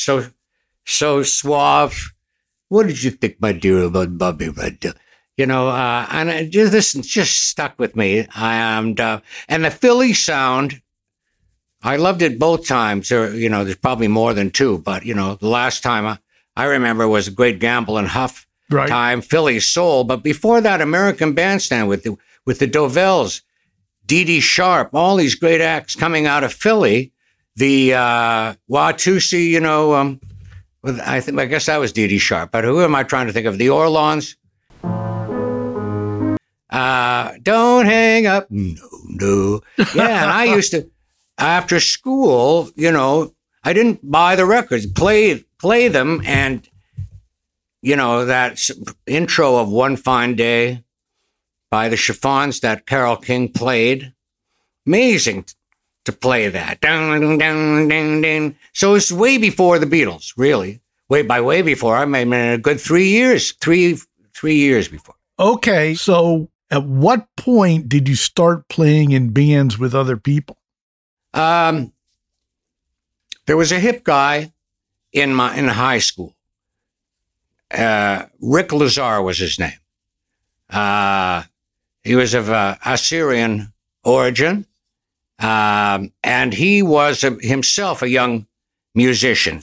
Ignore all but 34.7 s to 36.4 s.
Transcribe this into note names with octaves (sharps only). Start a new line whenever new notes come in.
A2 F3
A2 G#3 B3
G#2 G#3
C4 D#4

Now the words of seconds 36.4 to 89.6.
Uh, don't hang up. No, no. Yeah, and I used to after school, you know, I didn't buy the records, play play them, and you know that intro of "One Fine Day" by the Chiffons that Carole King played. Amazing to play that. So it's way before the Beatles, really. Way by way before. I mean, a good three years, three three years before. Okay, so at what point did you start playing in bands with other people? Um, there was a hip guy in my in high school. Uh, Rick Lazar was his name. Uh, he was of uh, Assyrian origin, um, and he was a, himself a young musician,